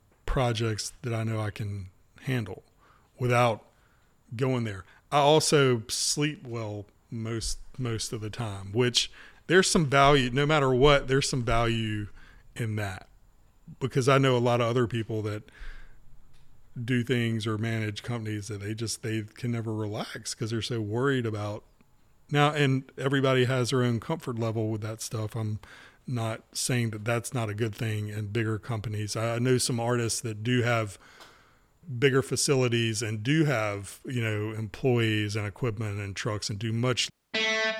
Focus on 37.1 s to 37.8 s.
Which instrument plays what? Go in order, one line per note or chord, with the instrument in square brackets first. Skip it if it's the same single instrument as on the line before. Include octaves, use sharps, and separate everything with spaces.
[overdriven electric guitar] A3